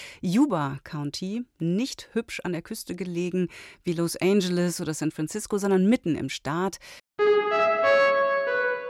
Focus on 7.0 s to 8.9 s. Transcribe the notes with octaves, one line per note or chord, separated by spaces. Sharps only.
G#4
E5
C#5
B4